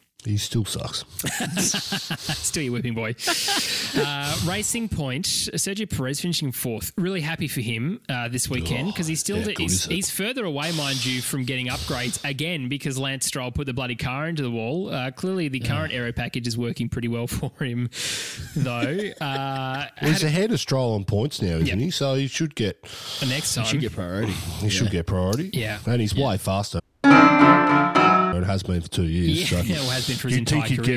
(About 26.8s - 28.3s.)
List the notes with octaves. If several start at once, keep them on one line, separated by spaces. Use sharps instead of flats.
C#4
F#2 D#3 C4 D4
F#2 D3 F3
F#2 D3 F3
G#2 E3 F#3